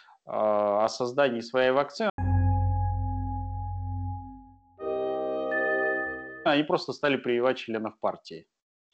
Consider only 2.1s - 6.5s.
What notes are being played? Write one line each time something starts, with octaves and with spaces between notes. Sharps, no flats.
G1 F#2 C4 G#5
C2 G4 D#5
A6